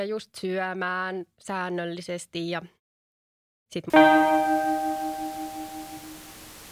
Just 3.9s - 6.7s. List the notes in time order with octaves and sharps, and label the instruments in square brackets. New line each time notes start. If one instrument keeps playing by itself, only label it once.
[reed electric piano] D#4 G5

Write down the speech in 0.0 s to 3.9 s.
just syömään säännöllisesti ja sitten